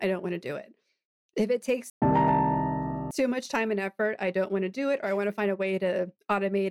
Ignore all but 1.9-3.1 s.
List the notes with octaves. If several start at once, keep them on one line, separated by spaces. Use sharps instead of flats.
C2 C3 D#3 A5
A#5
A5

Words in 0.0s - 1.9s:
I don't want to do it. If it takes